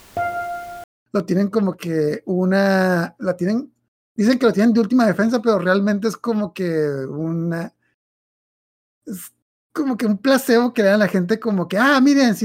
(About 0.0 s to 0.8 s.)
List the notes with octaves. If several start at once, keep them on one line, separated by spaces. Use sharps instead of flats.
F5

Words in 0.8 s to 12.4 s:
lo tienen como que una, la tienen, dicen que lo tienen de última defensa, pero realmente es como que una, es como que un placebo que le dan a la gente como que, ah, miren, si